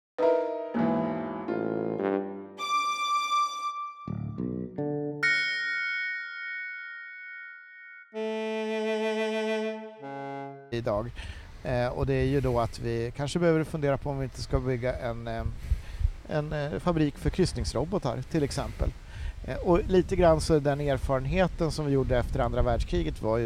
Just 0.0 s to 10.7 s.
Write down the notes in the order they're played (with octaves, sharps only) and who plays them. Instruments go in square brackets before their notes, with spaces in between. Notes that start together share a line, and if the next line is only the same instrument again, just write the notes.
[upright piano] D#4 E4 A#4 [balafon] B4 E5
[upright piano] E1 G#2 E3 [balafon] A#3
[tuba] A1 [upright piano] F4
[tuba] G2
[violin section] D6
[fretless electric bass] D1
B1
D3
[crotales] F6 F#6 A#6 C#7
[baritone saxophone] A3
C#3